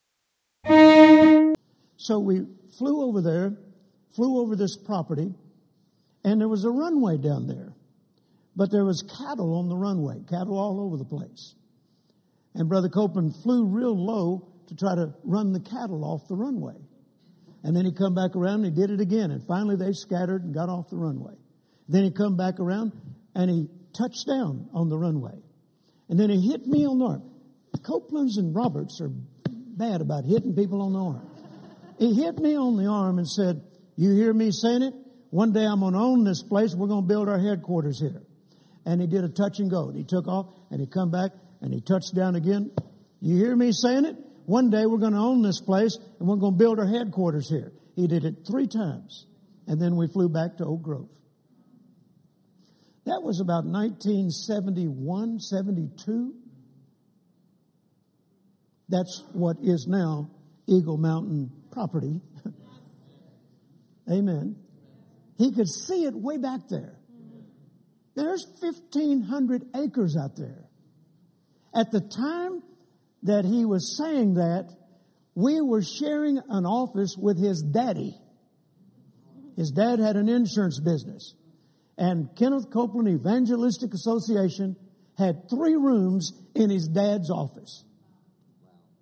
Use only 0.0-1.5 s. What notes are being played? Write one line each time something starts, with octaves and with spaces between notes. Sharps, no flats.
D#4